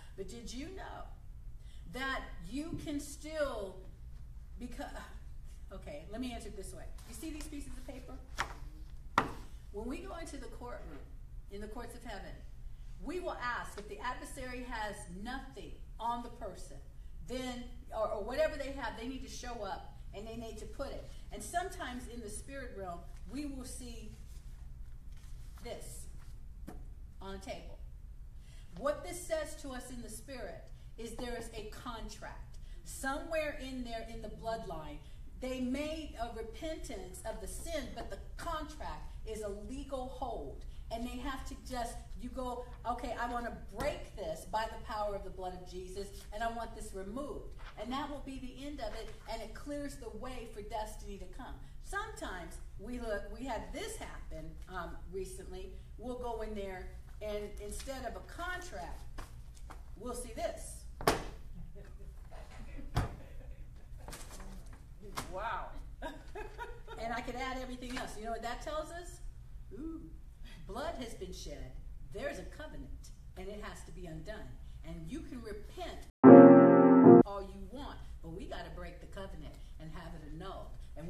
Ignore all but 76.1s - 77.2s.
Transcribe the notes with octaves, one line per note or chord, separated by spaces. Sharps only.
C3 F3 A#3 C#4
C3 F3 A#3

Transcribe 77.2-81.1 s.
all you want, but we got to break the covenant and have it annulled. And